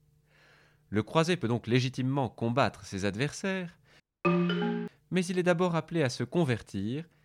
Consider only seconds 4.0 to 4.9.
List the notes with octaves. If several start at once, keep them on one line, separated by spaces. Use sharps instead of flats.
F3 F4
G#4
A#3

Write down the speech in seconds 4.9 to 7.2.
mais il est d'abord appelé à se convertir